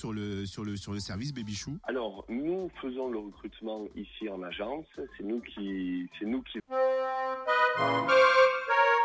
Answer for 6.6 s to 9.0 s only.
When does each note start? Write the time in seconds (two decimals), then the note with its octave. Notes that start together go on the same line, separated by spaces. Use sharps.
6.70 C4
7.47 B4 D#5
7.76 A#2 C#3 E3 C6
8.08 C5 C#6 D6 F6
8.69 A#4 C#5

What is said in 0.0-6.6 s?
sur le, sur le, sur le service Baby Chou Alors, nous faisons le recrutement ici en agence. C'est nous qui, c'est nous qui